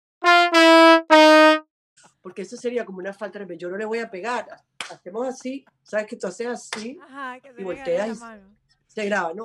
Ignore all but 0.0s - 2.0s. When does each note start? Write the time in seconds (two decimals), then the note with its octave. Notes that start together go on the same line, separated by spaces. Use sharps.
0.24 F4
0.53 E4
1.11 D#4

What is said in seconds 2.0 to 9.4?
porque eso sería como una falta de. Yo no le voy a pegar, hacemos así, ¿sabes que tú haces así? Ajá, que Y volteas y- se graba, ¿no?